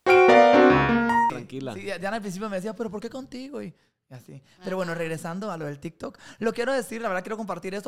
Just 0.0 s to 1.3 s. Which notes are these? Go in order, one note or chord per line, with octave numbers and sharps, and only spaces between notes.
F#4 C5 G5 F6 D7
B3 A#4 D5 F5
C4 D4 F#4 A#4
C#2
A#3
A#5